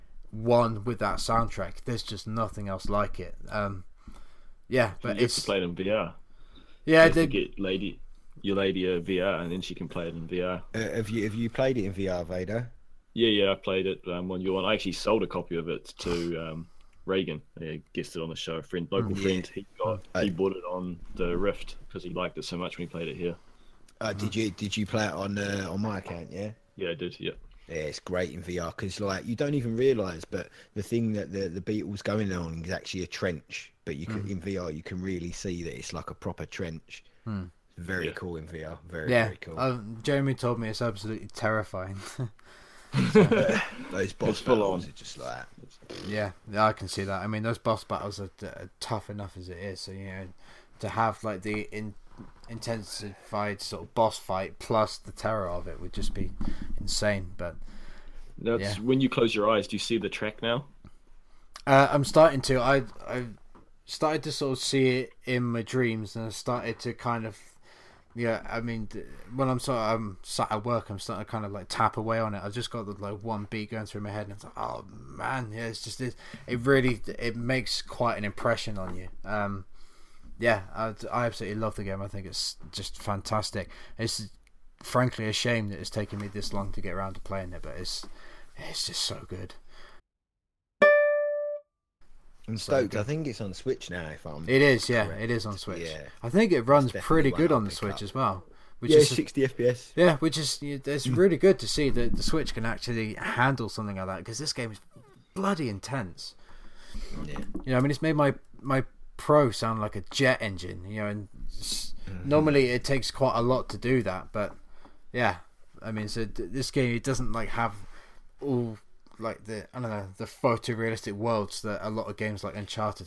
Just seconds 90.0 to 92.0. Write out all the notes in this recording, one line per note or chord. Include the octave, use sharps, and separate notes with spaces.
D5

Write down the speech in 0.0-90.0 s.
one with that soundtrack, there's just nothing else like it. Um, yeah, but you it's have to play it in VR. yeah, You have to the, get lady, your lady a VR, and then she can play it in VR. Uh, have you have you played it in VR, Vader? Yeah, yeah, I played it um, when you were on. I actually sold a copy of it to um, Reagan. He guested on the show. A friend, local Mm, yeah. friend. He got I- he bought it on the Rift because he liked it so much when he played it here. Uh, did you did you play it on uh, on my account? Yeah. Yeah, I did. Yeah. Yeah, it's great in VR because like you don't even realise, but the thing that the the beetle's going on is actually a trench. But you can in VR you can really see that it's like a proper trench. It's very Yeah. cool in VR. Very yeah. very cool. Um, Jeremy told me it's absolutely terrifying. Those boss It's battles are just like yeah, yeah, I can see that. I mean, those boss battles are, are tough enough as it is. So you know, to have like the in, intensified sort of boss fight plus the terror of it would just be insane. But That's Yeah. when you close your eyes. Do you see the track now? Uh, I'm starting to. I I started to sort of see it in my dreams, and I started to kind of. Yeah, I mean, when I'm sort of I'm sat at work, I'm starting to kind of like tap away on it. I've just got the like one beat going through my head, and it's like, oh man, yeah, it's just it, it really it makes quite an impression on you. Um, yeah, I, I absolutely love the game. I think it's just fantastic. It's frankly a shame that it's taken me this long to get around to playing it, but it's it's just so good.